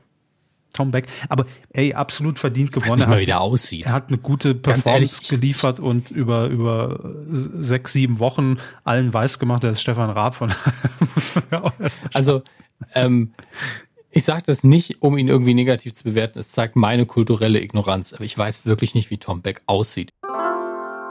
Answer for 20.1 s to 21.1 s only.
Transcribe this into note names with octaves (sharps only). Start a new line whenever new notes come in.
G4
C4
A3
E4
F4